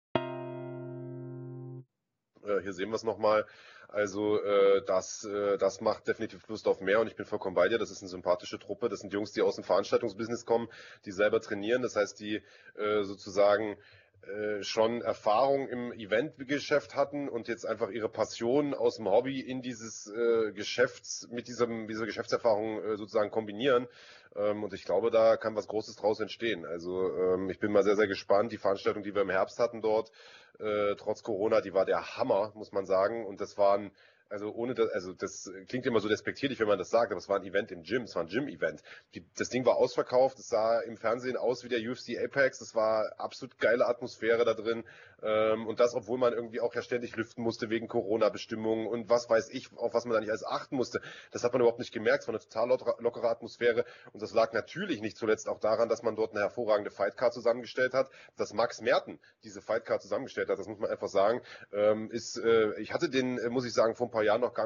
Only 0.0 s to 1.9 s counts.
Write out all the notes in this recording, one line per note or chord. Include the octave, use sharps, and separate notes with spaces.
C3 C4 F4 D#5 E5 A#5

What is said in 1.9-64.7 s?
Äh, hier sehen wir es nochmal. Also das, das macht definitiv Lust auf mehr und ich bin vollkommen bei dir. Das ist eine sympathische Truppe. Das sind Jungs, die aus dem Veranstaltungsbusiness kommen, die selber trainieren. Das heißt, die sozusagen schon Erfahrung im Eventgeschäft hatten und jetzt einfach ihre Passion aus dem Hobby in dieses äh, Geschäfts, mit diesem, dieser Geschäftserfahrung äh, sozusagen kombinieren. Ähm, und ich glaube, da kann was Großes draus entstehen. Also ähm, ich bin mal sehr, sehr gespannt. Die Veranstaltung, die wir im Herbst hatten dort, äh, trotz Corona, die war der Hammer, muss man sagen. Und das waren also ohne das, also das klingt immer so despektierlich, wenn man das sagt, aber es war ein Event im Gym, es war ein Gym-Event. Das Ding war ausverkauft, es sah im Fernsehen aus wie der UFC Apex, es war absolut geile Atmosphäre da drin. Ähm, und das, obwohl man irgendwie auch ja ständig lüften musste wegen Corona-Bestimmungen und was weiß ich, auf was man da nicht alles achten musste. Das hat man überhaupt nicht gemerkt, es war eine total lockere Atmosphäre. Und das lag natürlich nicht zuletzt auch daran, dass man dort eine hervorragende Fightcard zusammengestellt hat, dass Max Merten diese Fightcard zusammengestellt hat, das muss man einfach sagen. Ähm, ist, äh, ich hatte den, äh, muss ich sagen, ein paar Jahren noch gar